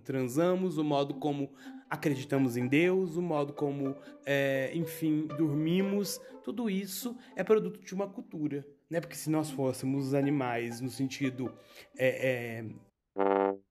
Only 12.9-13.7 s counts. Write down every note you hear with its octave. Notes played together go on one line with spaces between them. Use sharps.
G2